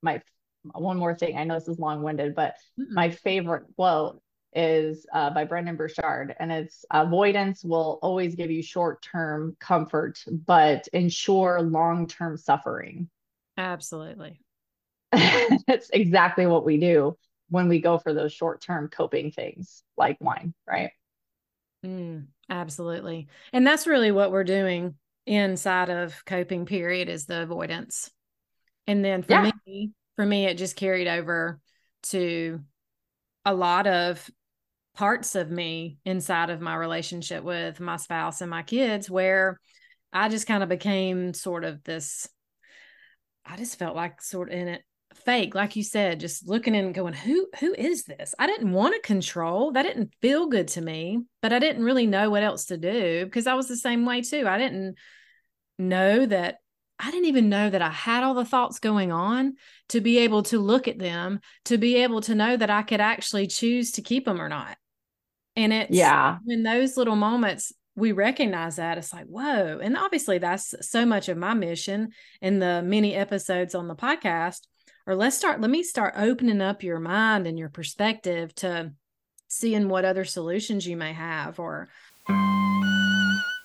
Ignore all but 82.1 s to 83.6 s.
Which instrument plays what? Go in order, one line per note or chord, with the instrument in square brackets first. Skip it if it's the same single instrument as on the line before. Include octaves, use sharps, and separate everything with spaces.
[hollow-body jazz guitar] G2 G3 [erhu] C6
[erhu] F#6